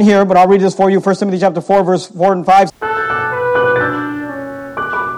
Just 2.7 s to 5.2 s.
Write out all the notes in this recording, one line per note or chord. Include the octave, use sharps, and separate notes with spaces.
A4 F#6
G6
D6 F#6
B4
D6 F#6
A6
D4 E6 G6
C#4
D6 F#6
B5 D6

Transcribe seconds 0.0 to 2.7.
here, but I'll read this for you. 1 Timothy chapter 4, verse 4 and 5